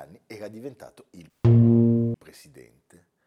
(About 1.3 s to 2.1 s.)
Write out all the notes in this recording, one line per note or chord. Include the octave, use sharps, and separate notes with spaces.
A#2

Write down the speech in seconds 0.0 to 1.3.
anni, era diventato il